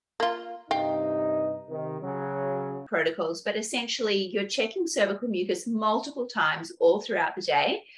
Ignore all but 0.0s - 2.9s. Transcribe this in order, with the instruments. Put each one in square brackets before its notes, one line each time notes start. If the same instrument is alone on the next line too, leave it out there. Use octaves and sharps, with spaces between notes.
[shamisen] A#3 F4
[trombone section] G2 C3 D#4 [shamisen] F5 G5
[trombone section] C3 D#3
C#3 F#3